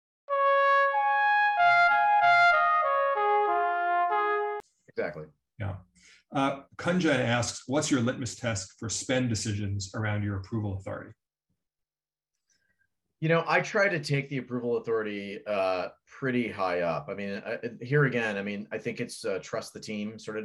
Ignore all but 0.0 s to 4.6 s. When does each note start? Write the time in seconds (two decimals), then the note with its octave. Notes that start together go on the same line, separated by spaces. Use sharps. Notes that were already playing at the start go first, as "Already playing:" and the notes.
0.31 C#5
0.94 G#5
1.58 F5
1.89 G#5
2.21 F5
2.53 D#5
2.84 C#5
3.16 G#4
3.48 F4
4.11 G#4